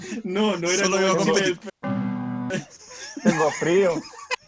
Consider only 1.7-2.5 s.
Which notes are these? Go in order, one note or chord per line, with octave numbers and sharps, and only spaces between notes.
B2 E3 G3 C4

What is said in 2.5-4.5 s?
del pe- tengo frío.